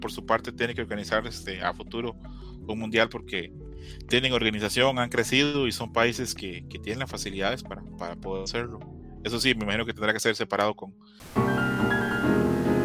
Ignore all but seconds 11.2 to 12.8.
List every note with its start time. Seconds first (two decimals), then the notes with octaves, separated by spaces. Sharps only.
11.36 C2 A#2 G3 C#6
11.48 G6
11.58 F6
11.79 C2 A#2 G3 F6
11.90 G#6
12.01 G6
12.11 F6
12.23 E1 E2 C3 F3 G#3
12.65 C3 F3 G#3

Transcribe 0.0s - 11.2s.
por su parte tiene que organizar este, a futuro un mundial porque tienen organización, han crecido y son países que, tienen las facilidades para, poder hacerlo. Eso sí, me imagino que tendrá que ser separado con